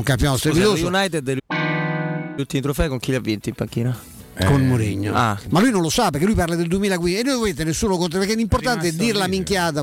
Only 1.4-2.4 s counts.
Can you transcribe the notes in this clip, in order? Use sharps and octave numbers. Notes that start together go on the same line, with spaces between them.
D#3 F3 B3 D4 D#4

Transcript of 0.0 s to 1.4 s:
un campionato strepitoso. United degli